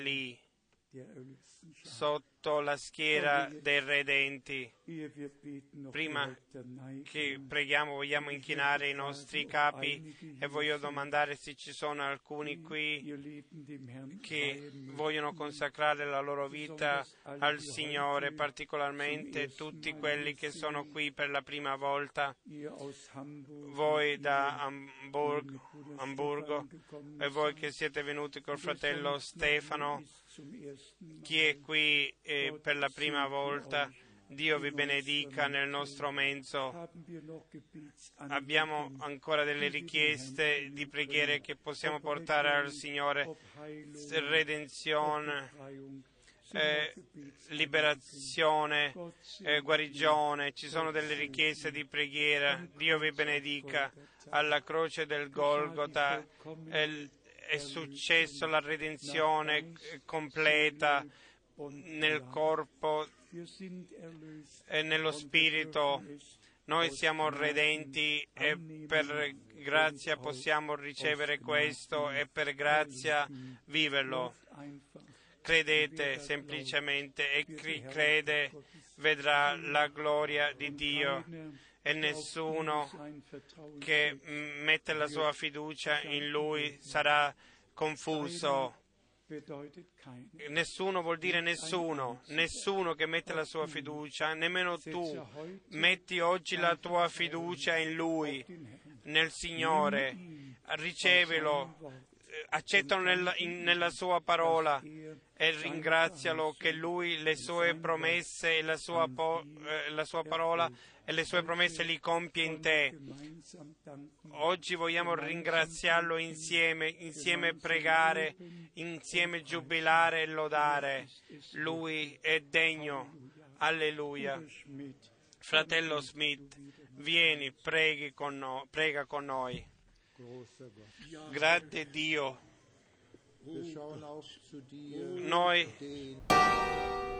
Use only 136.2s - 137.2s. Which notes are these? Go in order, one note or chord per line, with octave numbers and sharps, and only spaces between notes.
B3 F#4 G4 A#4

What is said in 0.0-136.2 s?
lì, der sotto la schiera dei redenti. Prima che preghiamo vogliamo inchinare i nostri capi e voglio domandare se ci sono alcuni qui che vogliono consacrare la loro vita al Signore, particolarmente tutti quelli che sono qui per la prima volta, voi da Hamburg- Hamburgo e voi che siete venuti col fratello Stefano, chi è qui eh, per la prima volta, Dio vi benedica nel nostro mezzo. Abbiamo ancora delle richieste di preghiere che possiamo portare al Signore, redenzione, eh, liberazione, eh, guarigione, ci sono delle richieste di preghiera. Dio vi benedica. Alla croce del Golgota è, è successo la redenzione eh, completa nel corpo e nello spirito. Noi siamo redenti e per grazia possiamo ricevere questo e per grazia viverlo. Credete semplicemente e chi crede vedrà la gloria di Dio e nessuno che mette la sua fiducia in Lui sarà confuso. Nessuno vuol dire nessuno, nessuno che mette la sua fiducia, nemmeno tu. Metti oggi la tua fiducia in Lui, nel Signore, ricevelo, accettalo nella, in- nella sua parola e ringrazialo che Lui le sue promesse e la sua, po- eh, la sua parola e le sue promesse li compie in te. Oggi vogliamo ringraziarlo insieme, insieme pregare, insieme giubilare e lodare. Lui è degno. Alleluia. Fratello Smith, vieni, con no- prega con noi. Grande Dio, Noi